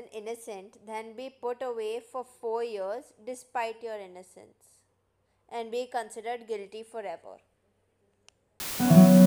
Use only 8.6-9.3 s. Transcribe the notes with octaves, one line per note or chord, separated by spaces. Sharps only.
B3
C#4
E3
F#3